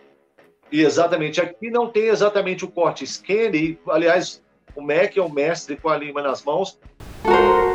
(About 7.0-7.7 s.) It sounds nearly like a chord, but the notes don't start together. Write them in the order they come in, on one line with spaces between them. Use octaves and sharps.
A4 F#4 A#4 C5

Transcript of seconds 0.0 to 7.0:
E exatamente. Aqui não tem exatamente o corte scanner. Aliás, o Mac é o mestre com a lima nas mãos,